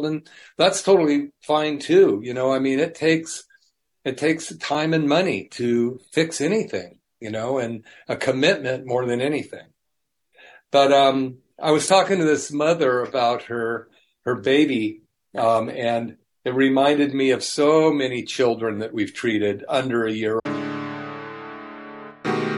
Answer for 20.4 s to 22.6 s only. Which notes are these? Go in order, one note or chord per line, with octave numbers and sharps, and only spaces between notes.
A2 D3 G#3 D4
B2 D#3 G#3 A3 F#4 G4